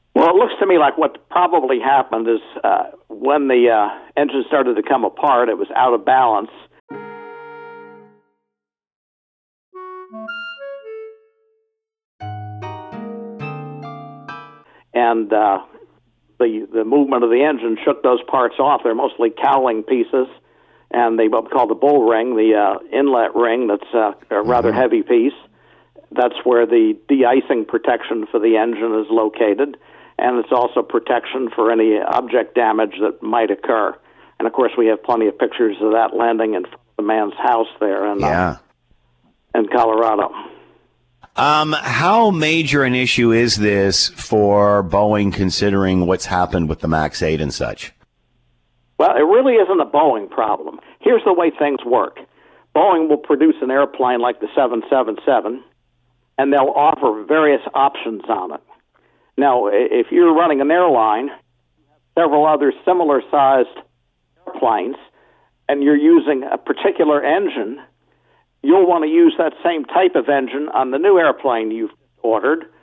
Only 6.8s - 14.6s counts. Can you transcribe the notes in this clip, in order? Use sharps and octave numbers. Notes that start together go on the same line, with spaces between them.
D3 G#3 G#4 A#4
F#4
A3
F6
C#5
A4
G#2 F#5
F#4 G4 D#5 F#5 A#5
G#3 A#3
D3 C4 A4 G5 D#6 E7
F5 D6
G#5 B5 D6 E6 G6